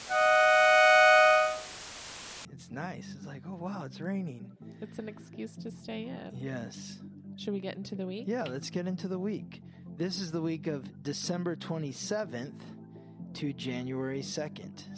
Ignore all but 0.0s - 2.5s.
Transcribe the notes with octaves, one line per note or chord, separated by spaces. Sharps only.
D#5 F#5